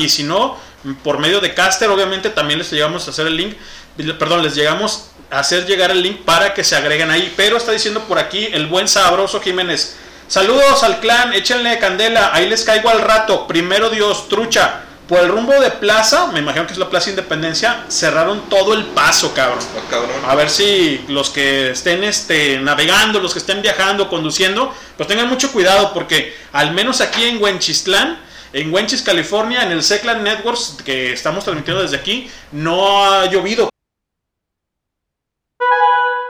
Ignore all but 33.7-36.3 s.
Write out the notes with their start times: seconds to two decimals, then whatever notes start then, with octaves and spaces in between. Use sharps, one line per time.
35.61 B4
35.71 G#5
35.81 B4